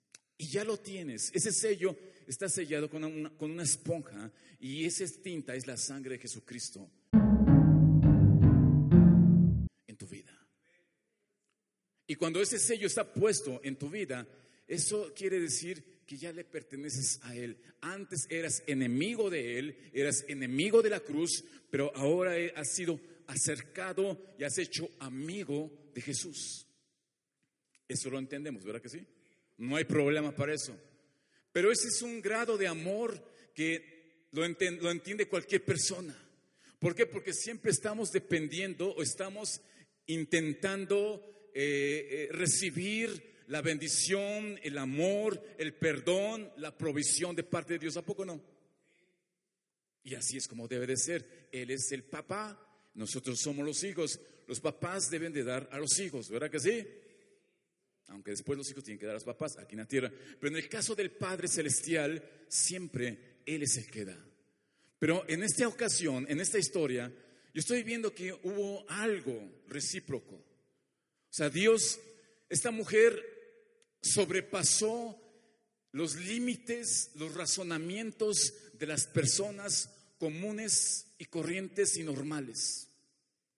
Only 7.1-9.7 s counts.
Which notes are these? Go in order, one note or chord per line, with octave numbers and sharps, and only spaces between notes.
C2 G#3 A3
G1 C3 D#3 C#4
G#1 D2 G2
F1 B2 D3
D2 A2 F3